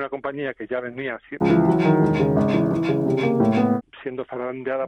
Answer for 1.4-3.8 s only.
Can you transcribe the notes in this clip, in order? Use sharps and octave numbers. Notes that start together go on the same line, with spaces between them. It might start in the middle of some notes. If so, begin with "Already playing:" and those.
Already playing: C#2 F3
E3
F#3
D#3
E1
C#3
G#1
E3
E3
C#3
C3
A#3
A2
B3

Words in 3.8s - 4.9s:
siendo zarandeada